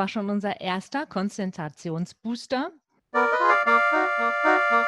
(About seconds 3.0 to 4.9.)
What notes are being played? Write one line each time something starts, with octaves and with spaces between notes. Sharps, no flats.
B3 A#4 D5
B4 D#5
F4 G#4
D5 F5
A#3 D5 F5
D#4 F#4
A#3
D#4 F#4
A#3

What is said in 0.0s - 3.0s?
war schon unser erster Konzentrationsbooster.